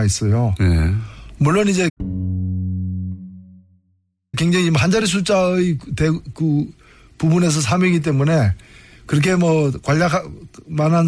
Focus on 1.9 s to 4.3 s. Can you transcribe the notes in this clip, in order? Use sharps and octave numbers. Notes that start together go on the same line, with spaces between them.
F#2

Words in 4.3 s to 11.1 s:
굉장히 한 자리 숫자의 대, 그 부분에서 3위이기 때문에 그렇게 뭐 관략할 만한